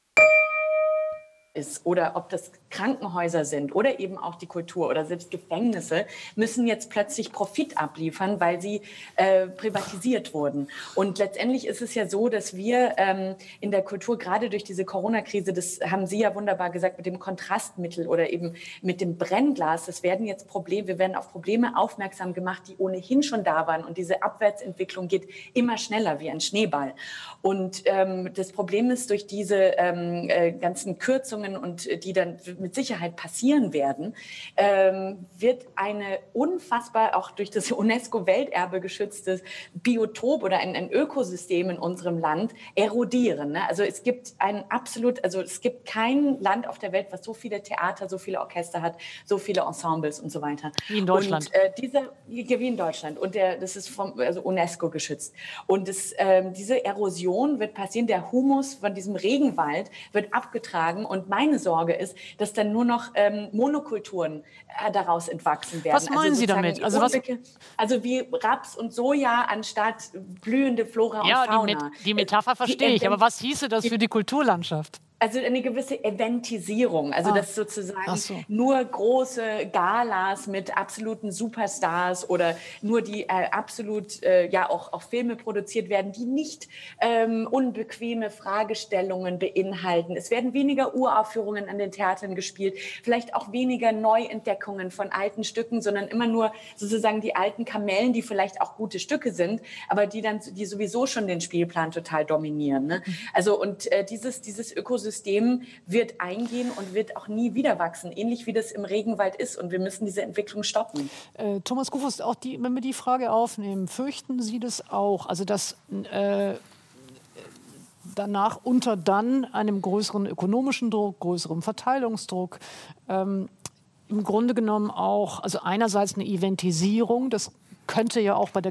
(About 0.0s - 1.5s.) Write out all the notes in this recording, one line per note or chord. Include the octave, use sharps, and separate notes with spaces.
D#5 D7